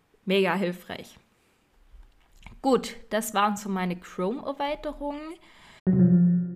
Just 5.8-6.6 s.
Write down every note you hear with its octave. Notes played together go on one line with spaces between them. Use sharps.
F#3
C3
F3